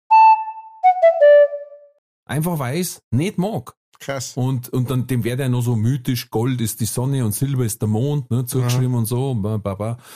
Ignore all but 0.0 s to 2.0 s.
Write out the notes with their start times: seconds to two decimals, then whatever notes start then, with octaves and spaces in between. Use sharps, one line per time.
0.11 A5
0.84 F#5
1.02 E5
1.21 D5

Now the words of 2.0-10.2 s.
Einfach ich's nicht mag. Krass. Und, und dann, dem wäre der noch so mythisch, Gold ist die Sonne und Silber ist der Mond, ne, zugeschrieben und so, ba, ba, ba.